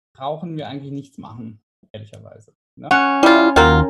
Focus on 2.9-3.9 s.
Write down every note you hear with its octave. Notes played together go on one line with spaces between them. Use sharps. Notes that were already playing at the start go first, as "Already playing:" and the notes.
C#4 F#5
G3 E4 F4
D#2 F#3 F4 A#4 G5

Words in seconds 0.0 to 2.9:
brauchen wir eigentlich nichts machen, ehrlicherweise. Ne?